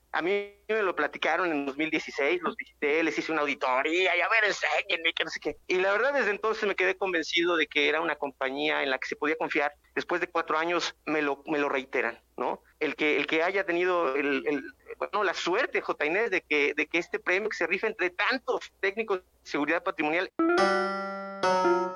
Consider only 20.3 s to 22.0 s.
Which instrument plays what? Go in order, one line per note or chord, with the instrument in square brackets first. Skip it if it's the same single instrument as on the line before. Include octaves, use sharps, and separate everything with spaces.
[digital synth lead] E4
F4
[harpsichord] G3 [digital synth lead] F#4
[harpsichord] F#3 [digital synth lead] F#4
[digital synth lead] F4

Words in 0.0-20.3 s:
A mí me lo platicaron en 2016, los visité, les hice una auditoría y a ver, enséñenme, que no sé qué. Y la verdad, desde entonces me quedé convencido de que era una compañía en la que se podía confiar. Después de cuatro años me lo, me lo reiteran, ¿no? El que, el que haya tenido el, el bueno, la suerte, J. Inés, de que, de que este premio que se rifa entre tantos técnicos seguridad patrimonial